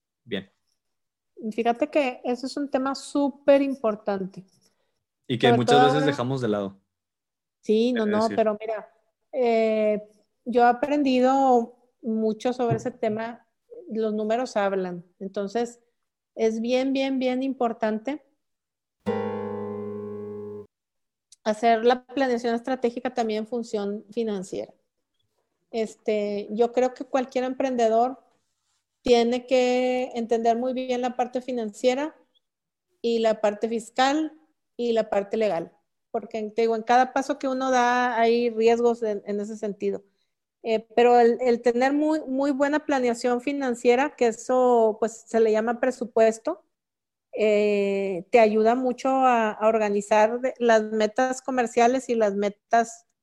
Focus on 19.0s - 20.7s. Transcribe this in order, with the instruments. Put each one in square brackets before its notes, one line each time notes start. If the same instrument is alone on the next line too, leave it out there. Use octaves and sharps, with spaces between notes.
[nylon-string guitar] G#2 G#3 A3 A#4 B4 G5